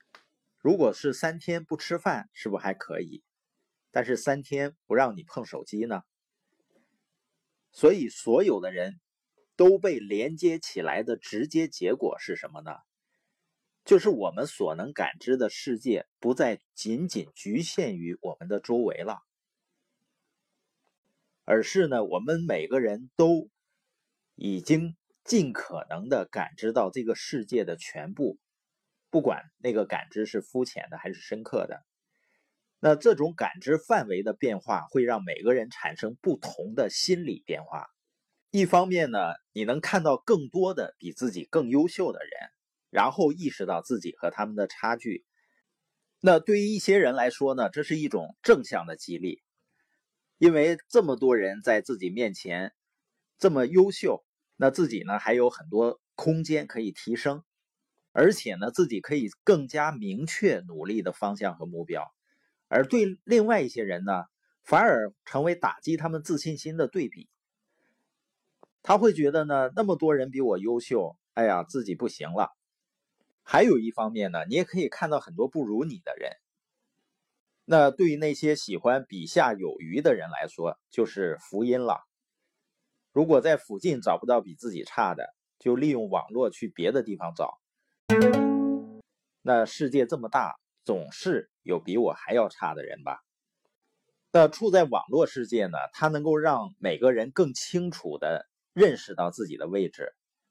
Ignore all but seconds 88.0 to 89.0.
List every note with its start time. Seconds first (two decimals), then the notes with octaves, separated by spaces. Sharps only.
88.10 A3
88.21 B3
88.33 C#4